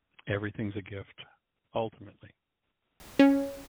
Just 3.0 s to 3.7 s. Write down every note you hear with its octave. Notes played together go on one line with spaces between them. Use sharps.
C#4